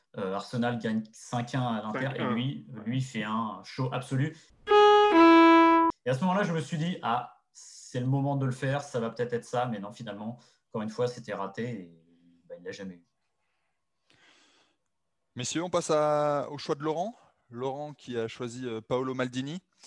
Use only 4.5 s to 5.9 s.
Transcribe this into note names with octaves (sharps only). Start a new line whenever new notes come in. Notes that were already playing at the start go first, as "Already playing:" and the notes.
G#4
E4